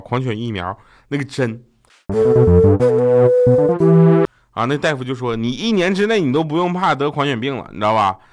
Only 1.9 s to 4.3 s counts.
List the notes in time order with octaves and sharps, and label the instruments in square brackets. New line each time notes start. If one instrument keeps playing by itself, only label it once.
[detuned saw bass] G2
[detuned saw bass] A2 [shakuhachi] A4
[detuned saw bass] B2
B2
F2
G2
[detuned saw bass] B2 [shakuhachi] B4
[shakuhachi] A4
B4
[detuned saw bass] B2
D3
F3
[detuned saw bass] E3 [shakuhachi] G4